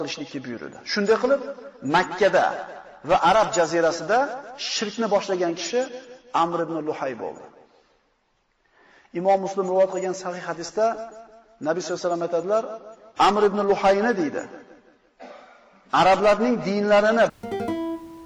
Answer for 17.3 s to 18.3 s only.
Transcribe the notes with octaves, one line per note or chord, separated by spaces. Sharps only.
A#3
G4
A#3
E4